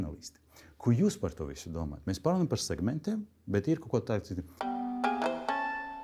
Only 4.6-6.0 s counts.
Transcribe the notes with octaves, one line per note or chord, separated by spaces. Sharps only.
G3 B3
A#3 G4 G#4
E3 D#4 C5
C#4 A5